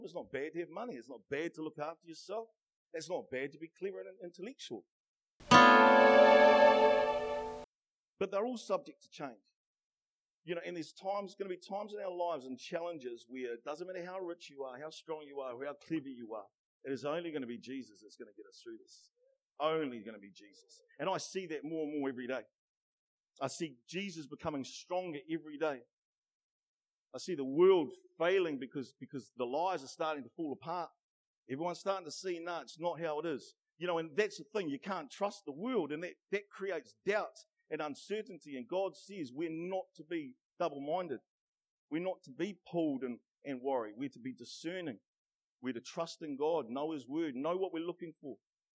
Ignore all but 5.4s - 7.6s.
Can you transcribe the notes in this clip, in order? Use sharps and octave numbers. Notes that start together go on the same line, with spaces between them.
A3 B3 C4 F4 A4 C#5 D5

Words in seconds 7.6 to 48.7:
But they're all subject to change. You know, and there's times, going to be times in our lives and challenges where it doesn't matter how rich you are, how strong you are, how clever you are. It is only going to be Jesus that's going to get us through this. Only going to be Jesus. And I see that more and more every day. I see Jesus becoming stronger every day. I see the world failing because, because the lies are starting to fall apart. Everyone's starting to see, no, it's not how it is. You know, and that's the thing. You can't trust the world, and that, that creates doubt and uncertainty. And God says we're not to be double minded. We're not to be pulled and, and worry. We're to be discerning. We're to trust in God, know His word, know what we're looking for.